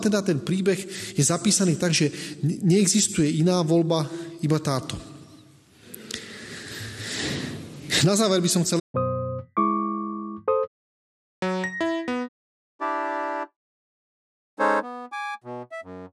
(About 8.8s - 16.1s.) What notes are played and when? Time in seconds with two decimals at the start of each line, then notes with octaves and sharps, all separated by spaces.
8.94 F#2 B2 C5 D#6
9.57 G#3 E4 C#6 D6
10.48 A4 C5 D#6
11.42 F#3
11.64 A#6
11.81 E4
12.08 B3
12.81 D4 E4 G4 D5
14.59 G#3 C#4 D#4 A4 C5 C#5
14.83 B3
15.12 G#5 D6
15.44 B2
15.72 E5
15.84 F#2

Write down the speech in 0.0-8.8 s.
teda ten príbeh je zapísaný tak, že neexistuje iná voľba, iba táto. Na záver by som chcel